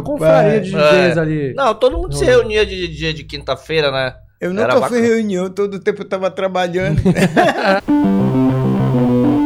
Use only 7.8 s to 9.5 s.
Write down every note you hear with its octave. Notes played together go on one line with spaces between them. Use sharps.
D4
G3
C3
C4
C3
G3
C3
B3
B2
D4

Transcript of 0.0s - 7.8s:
confraria pai. de DJs ali. É. Não, todo mundo se reunia de dia de quinta-feira, né? Eu Era nunca fui bacana. reunião, todo o tempo eu tava trabalhando.